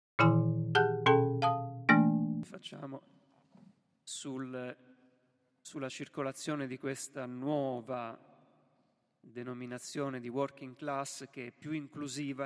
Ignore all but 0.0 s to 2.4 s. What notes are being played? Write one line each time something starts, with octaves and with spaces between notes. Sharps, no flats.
A#2 D#3 E3 E4 G#5 C6
G4 G#4 F#5 A5 F#6 G6
B2 C#4 G#4 A4 G5 A5
F5 A5 D#6
E3 A3 A#3 D4